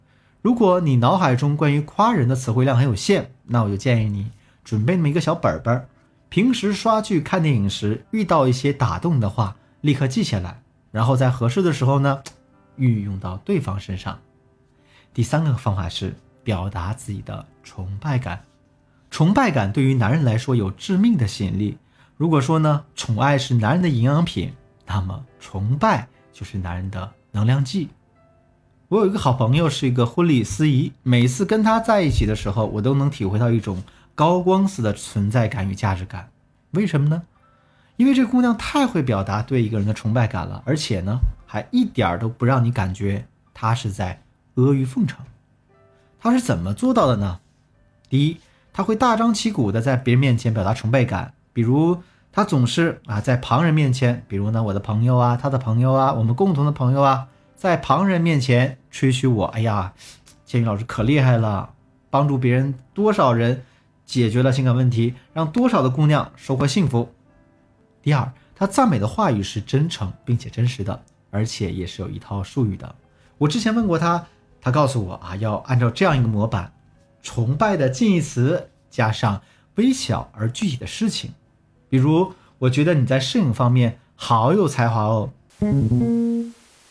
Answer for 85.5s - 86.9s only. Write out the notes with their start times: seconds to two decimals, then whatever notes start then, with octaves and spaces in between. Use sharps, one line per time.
85.62 G#3
85.72 C#3
85.81 A2
85.91 B2
86.01 A#3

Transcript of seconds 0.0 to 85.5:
如果你脑海中关于夸人的词汇量很有限，那我就建议你准备那么一个小本本，平时刷剧、看电影时遇到一些打动的话，立刻记下来，然后在合适的时候呢，运用到对方身上。第三个方法是表达自己的崇拜感，崇拜感对于男人来说有致命的吸引力。如果说呢，宠爱是男人的营养品，那么崇拜就是男人的能量剂。我有一个好朋友，是一个婚礼司仪，每次跟他在一起的时候，我都能体会到一种高光似的存在感与价值感。为什么呢？因为这姑娘太会表达对一个人的崇拜感了，而且呢，还一点都不让你感觉她是在阿谀奉承。她是怎么做到的呢？第一，她会大张旗鼓的在别人面前表达崇拜感，比如。他总是啊，在旁人面前，比如呢，我的朋友啊，他的朋友啊，我们共同的朋友啊，在旁人面前吹嘘我，哎呀，建宇老师可厉害了，帮助别人多少人解决了情感问题，让多少的姑娘收获幸福。第二，他赞美的话语是真诚并且真实的，而且也是有一套术语的。我之前问过他，他告诉我啊，要按照这样一个模板：崇拜的近义词加上微小而具体的事情。比如，我觉得你在摄影方面好有才华哦，